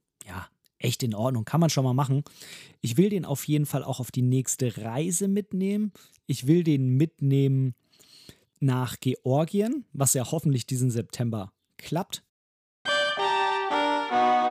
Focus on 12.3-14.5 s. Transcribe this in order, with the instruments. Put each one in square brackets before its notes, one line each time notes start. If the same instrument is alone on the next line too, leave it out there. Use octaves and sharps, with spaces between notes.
[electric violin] D5 G6
[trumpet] G4 [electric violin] A5 A#5
[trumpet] D4 [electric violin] A#4
[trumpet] B3 [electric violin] D#4 F#4